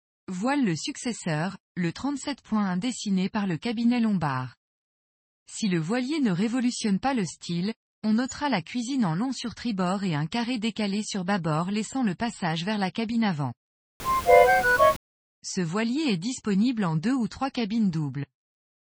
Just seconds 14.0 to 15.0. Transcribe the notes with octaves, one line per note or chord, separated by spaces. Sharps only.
C6
B4 C5 D5 F5
C5 F#5 G6
B4 F#6
C#5 D#5 E5 C#6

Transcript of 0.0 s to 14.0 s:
Voile le successeur, le 37.1 dessiné par le cabinet Lombard. Si le voilier ne révolutionne pas le style, on notera la cuisine en long sur tribord et un carré décalé sur bâbord laissant le passage vers la cabine avant.